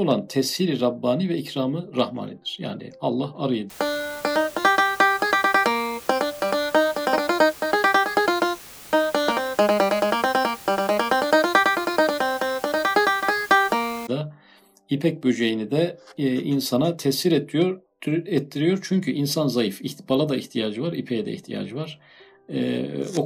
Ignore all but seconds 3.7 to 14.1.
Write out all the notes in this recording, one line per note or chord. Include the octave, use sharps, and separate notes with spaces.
D4
D4
D#4
F4
G4
G4
G4
G#4
G4
G4
G4
A#3
C4
D4
G3
D4
D#4
D4
C4
D#4
D4
F4
D#4
D#4
G#4
G4
G4
G#4
G#4
F4
F4
D#4
D4
A#3
C4
G#3
G#3
G3
G#3
G#3
A#3
C4
C4
A#3
G3
G3
G#3
A#3
C4
D4
D#4
F4
G4
G4
F4
F4
D#4
D4
C4
C4
D4
D#4
G4
G#4
G4
G4
G#4
G4
A#3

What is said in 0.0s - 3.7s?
olan teshiri Rabbani ve ikramı Rahmani'dir. Yani Allah arıyı